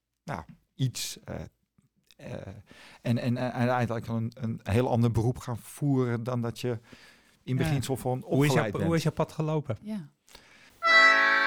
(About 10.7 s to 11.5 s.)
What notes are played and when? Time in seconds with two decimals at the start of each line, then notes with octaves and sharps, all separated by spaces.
10.85 A3 C#4 E4 G4 E5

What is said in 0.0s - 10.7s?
nou, iets. eh, eh, en, en, en uiteindelijk een, een heel ander beroep gaan voeren dan dat je in Ja. beginsel van Hoe, is bent. hoe is jouw pad gelopen? Ja.